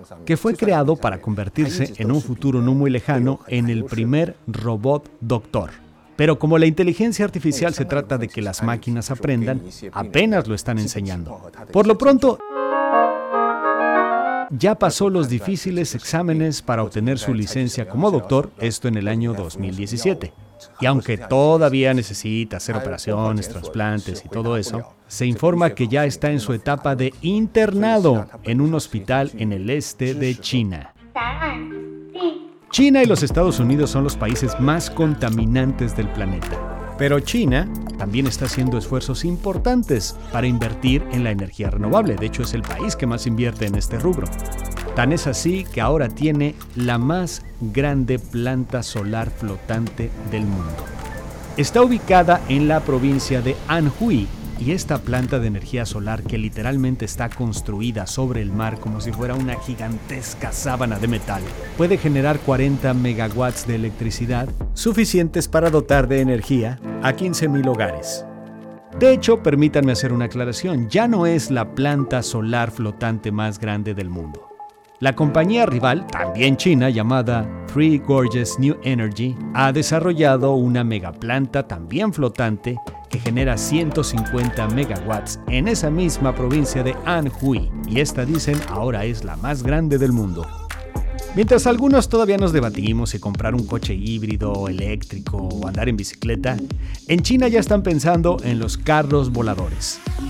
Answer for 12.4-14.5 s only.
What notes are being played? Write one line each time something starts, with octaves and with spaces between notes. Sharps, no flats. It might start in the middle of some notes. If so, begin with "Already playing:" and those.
Already playing: G#4
C#4
C5
D#4 C#5
A#3 C#5
C5
A#3
G#4
A#4
D#4
C#5
A#3
G#5
F#4 F#5
D#5
F5
C4
F#5